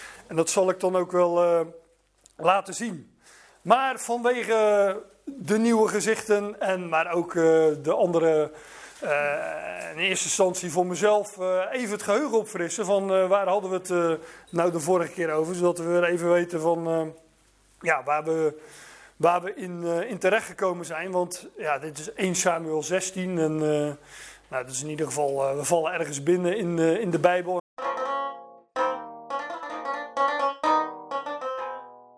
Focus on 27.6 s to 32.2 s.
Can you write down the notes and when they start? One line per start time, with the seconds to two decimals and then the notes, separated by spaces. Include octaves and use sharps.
27.78 C4
27.82 C#3 F3 A#3 C#4
27.97 C4
28.05 C#4
28.76 D#3 G3 A#3 C4
29.30 C#4
29.39 D4
29.50 F4
29.54 E4
29.63 D4
29.70 C#3 F3 A#3 D#4
29.85 C#4
29.94 D4
30.17 C#4
30.28 D4
30.39 C#4
30.63 D#3 G3 B3 D#4
31.11 C#4
31.26 D4
31.41 C4
31.57 B2 G#3 B3